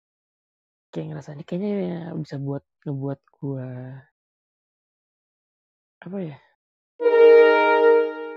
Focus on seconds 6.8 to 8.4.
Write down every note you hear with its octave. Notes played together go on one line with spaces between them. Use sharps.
D#4 G#4 A#4